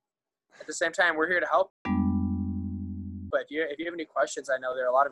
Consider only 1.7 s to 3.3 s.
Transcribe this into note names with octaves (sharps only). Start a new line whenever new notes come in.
F2 G3 G#3 B3 D4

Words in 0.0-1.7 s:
At the same time, we're here to help.